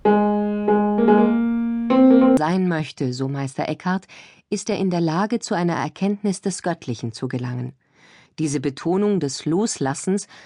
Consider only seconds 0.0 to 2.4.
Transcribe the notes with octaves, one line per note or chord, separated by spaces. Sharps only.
G#3
G#3
A#3
G#3
A#3
C4
A#3
C4